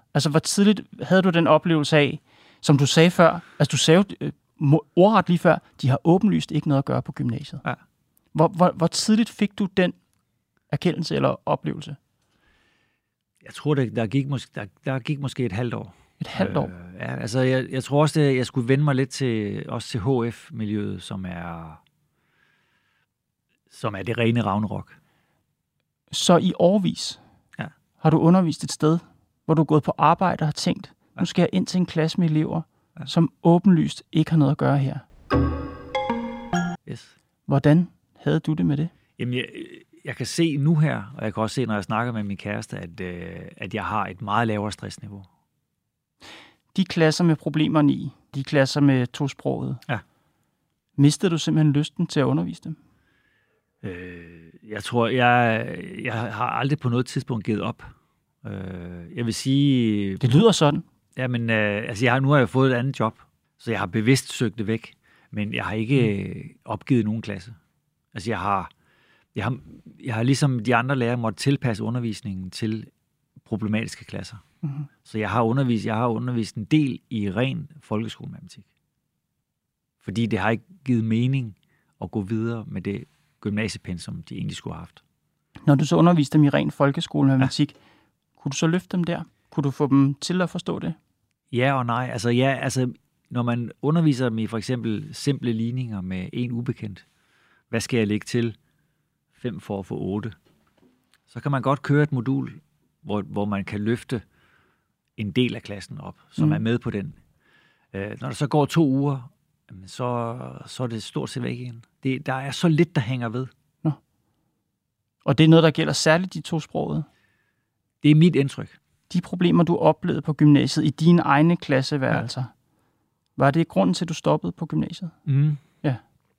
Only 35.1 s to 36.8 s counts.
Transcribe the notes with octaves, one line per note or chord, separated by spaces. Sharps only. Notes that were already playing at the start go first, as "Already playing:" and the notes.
D#2 B2 C#4 G4 D#6
C5 G#5
A#3
F3 G5 F6 G#6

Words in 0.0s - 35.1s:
Altså, hvor tidligt havde du den oplevelse af, som du sagde før, altså du sagde øh, ordret lige før, de har åbenlyst ikke noget at gøre på gymnasiet. Ja. Hvor, hvor, hvor tidligt fik du den erkendelse eller oplevelse? Jeg tror, der, der, gik, måske, der, der gik måske et halvt år. Et halvt år? Øh, ja, altså jeg, jeg tror også, at jeg skulle vende mig lidt til, også til HF-miljøet, som er, som er det rene Ragnarok. Så i årvis har du undervist et sted, hvor du er gået på arbejde og har tænkt, nu skal jeg ind til en klasse med elever, ja. som åbenlyst ikke har noget at gøre her.